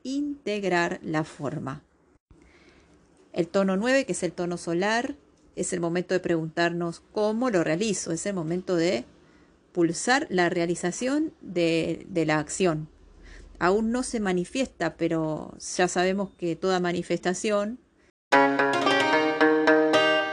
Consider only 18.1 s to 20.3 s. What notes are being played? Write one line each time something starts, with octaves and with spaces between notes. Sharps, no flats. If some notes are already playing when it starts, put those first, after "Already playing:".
C#3 C#4
C#3
F4
D#4
C#4 G4
D#4
D#3
D#3
D#3
D#4 G4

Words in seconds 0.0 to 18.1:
integrar la forma. El tono 9, que es el tono solar, es el momento de preguntarnos cómo lo realizo. Es el momento de pulsar la realización de, de la acción aún no se manifiesta, pero ya sabemos que toda manifestación